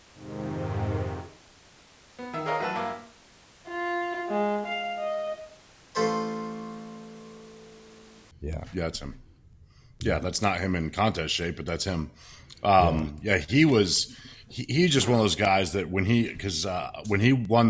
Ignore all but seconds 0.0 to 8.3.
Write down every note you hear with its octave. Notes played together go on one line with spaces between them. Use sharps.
F2 G#2 C3 D#3
B3
D#3 E5
G#4 A#4 C#5 D#5 F5 A#5
A1 F#3 F#4 B4 E5 A5
G2 A#3 E5 D6
F4
G#3
F5
D#5
A1 F4 A4 C5 B5